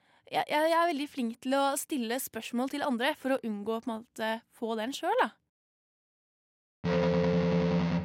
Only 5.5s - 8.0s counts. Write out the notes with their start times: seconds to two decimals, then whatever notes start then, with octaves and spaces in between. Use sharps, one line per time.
6.85 E2 F3 A4 C5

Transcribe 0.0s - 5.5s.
Jeg, jeg, jeg er veldig flink til å stille spørsmål til andre for å unngå å få den sjøl.